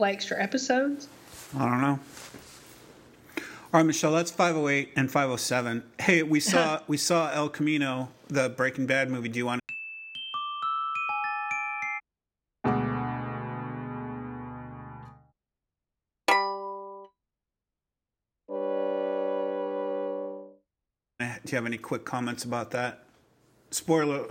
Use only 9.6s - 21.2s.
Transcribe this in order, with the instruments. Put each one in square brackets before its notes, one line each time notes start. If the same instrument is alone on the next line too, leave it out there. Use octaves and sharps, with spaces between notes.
[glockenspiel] E7
G7
D6
E6
D#7
G#5
A6
D7
C7
[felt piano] D2 B2 G#3 F#5 D6
[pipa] G3 B5
[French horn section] G3 D4 B4 C#5